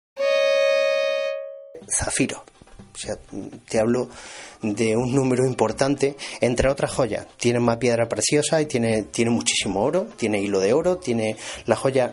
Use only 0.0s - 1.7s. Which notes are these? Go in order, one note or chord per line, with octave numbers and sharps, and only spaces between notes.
C#5 D#5